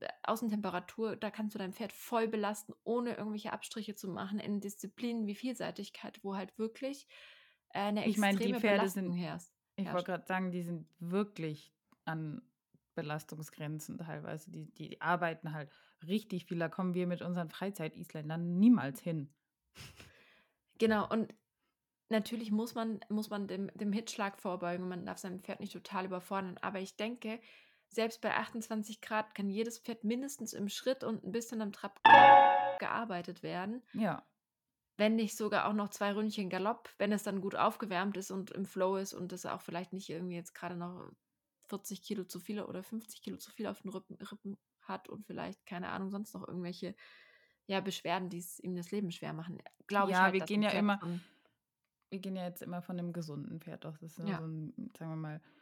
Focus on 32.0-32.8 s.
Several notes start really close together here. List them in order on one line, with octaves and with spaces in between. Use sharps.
A5 G#5 C#5 F#5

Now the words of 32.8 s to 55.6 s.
gearbeitet werden. Ja. Wenn nicht sogar auch noch zwei Ründchen Galopp, wenn es dann gut aufgewärmt ist und im Flow ist und es auch vielleicht nicht irgendwie jetzt gerade noch 40 Kilo zu viel oder 50 Kilo zu viel auf den Rippen, Rippen hat und vielleicht, keine Ahnung, sonst noch irgendwelche ja, Beschwerden, die es ihm das Leben schwer machen. Glaube ja, ich halt, wir gehen ja immer, wir gehen ja jetzt immer von einem gesunden Pferd aus. Das ist ja. so ein, sagen wir mal,